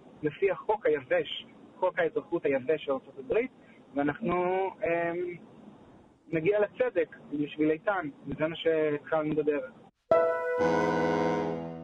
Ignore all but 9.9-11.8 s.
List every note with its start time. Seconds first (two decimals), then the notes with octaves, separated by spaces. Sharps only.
10.11 B4 E5
10.59 E2 G#2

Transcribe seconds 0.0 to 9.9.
לפי החוק היבש, חוק האזרחות היבש של ארה"ב, ואנחנו אמ, נגיע לצדק בשביל איתן, וזה מה שהתחלנו בדרך.